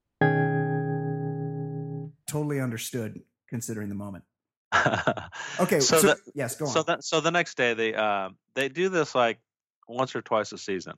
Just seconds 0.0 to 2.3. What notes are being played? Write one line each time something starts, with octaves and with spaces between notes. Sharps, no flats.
B2 D#3 C#4 G#4 G5 G#6